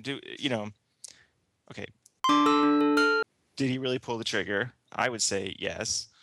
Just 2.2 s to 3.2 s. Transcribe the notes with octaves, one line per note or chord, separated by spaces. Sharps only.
C6
D4 D6
A4 E6
D4
A4
A4 F6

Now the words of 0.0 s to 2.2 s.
Do you know? Okay,